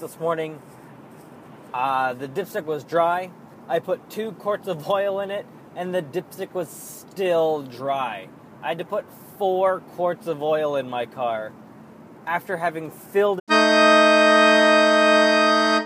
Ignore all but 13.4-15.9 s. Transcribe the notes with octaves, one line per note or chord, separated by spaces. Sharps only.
A3 D#4 D#5 D#6 G6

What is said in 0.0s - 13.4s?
this morning. Uh, the dipstick was dry. I put two quarts of oil in it, and the dipstick was still dry. I had to put four quarts of oil in my car after having filled